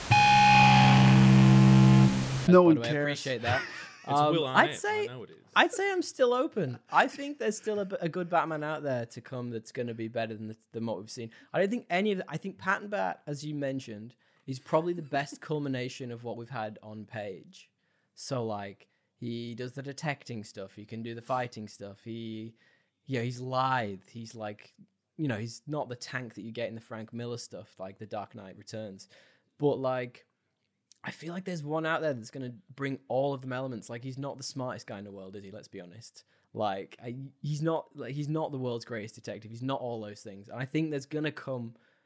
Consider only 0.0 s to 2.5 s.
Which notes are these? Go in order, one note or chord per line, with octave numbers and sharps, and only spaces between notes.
C2 G#5